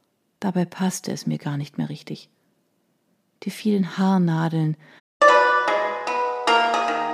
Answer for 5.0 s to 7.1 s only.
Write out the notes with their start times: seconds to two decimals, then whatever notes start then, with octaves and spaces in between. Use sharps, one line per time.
5.22 D5
5.28 B2 B4
5.68 G#3
6.07 B3
6.47 A#3 A#4
6.74 G#4
6.88 D#3